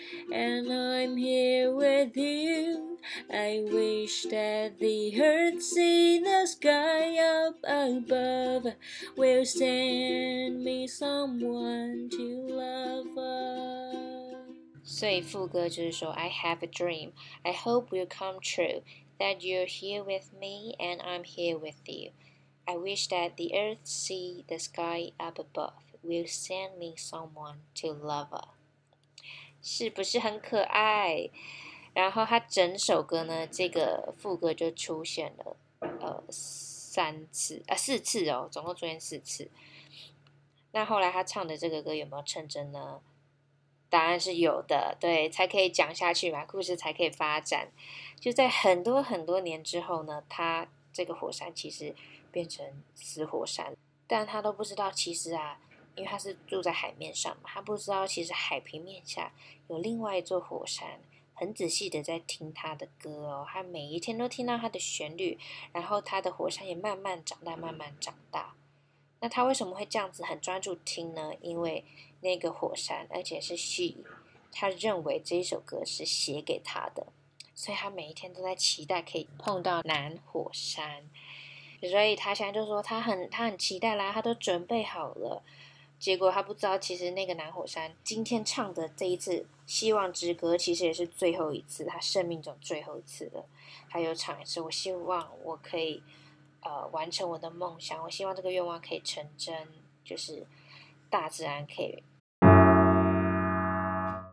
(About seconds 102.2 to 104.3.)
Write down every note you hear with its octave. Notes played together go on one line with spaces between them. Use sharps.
F#2 A2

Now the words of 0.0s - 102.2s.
and I'm here with you. I wish that the earth, sea, the sky up above will send me someone to love us. 所以副歌就是说，I have a dream, I hope will come true that you're here with me and I'm here with you. I wish that the earth, sea, the sky up above will send me someone to love 是不是很可爱？然后他整首歌呢，这个副歌就出现了呃三次啊、四次哦，总共出现四次。那后来他唱的这个歌有没有成真呢？答案是有的，对，才可以讲下去嘛，故事才可以发展。就在很多很多年之后呢，他这个火山其实变成死火山，但他都不知道，其实啊，因为他是住在海面上嘛，他不知道其实海平面下有另外一座火山，很仔细的在听他的歌哦，他每一天都听到他的旋律，然后他的火山也慢慢长大，慢慢长大。那他为什么会这样子很专注听呢？因为 那个火山，而且是 she，他认为这一首歌是写给他的，所以他每一天都在期待可以碰到南火山，所以他现在就说他很他很期待啦，他都准备好了。结果他不知道，其实那个南火山今天唱的这一次希望之歌，其实也是最后一次，他生命中最后一次了。还有唱一次，我希望我可以。呃，完成我的梦想，我希望这个愿望可以成真，就是大自然可以